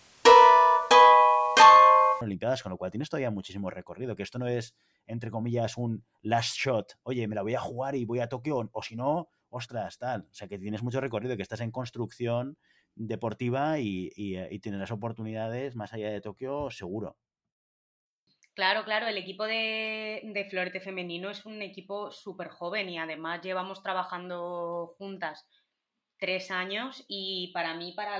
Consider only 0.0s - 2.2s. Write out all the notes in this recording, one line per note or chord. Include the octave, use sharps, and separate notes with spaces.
A#4 B4 D5 E5
B4 D#5 G#5 C#6
C5 D#5 A5 C#6